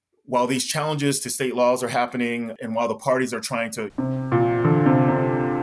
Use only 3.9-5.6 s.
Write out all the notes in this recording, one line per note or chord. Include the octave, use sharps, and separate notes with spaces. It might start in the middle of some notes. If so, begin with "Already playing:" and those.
C3
A#2
D3
C3
C3